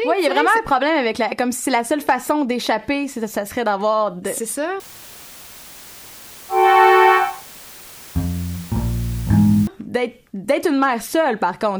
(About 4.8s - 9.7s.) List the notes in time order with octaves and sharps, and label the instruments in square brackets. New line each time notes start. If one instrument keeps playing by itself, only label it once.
[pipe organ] F#4 A4 [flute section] G5 C6
[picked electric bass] F2
A#1 A#2
A#1 E2 G#2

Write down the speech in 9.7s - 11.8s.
d'être, d'être une mère seule, par contre.